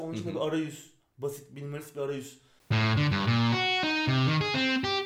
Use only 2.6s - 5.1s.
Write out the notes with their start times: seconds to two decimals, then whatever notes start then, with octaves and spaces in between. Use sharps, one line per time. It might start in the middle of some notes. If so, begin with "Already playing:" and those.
2.72 A2
2.97 D3
3.12 G2
3.27 A#2
3.52 F#4
3.83 D#4
4.07 C3
4.27 D#3
4.41 G#4
4.54 C4
4.84 G4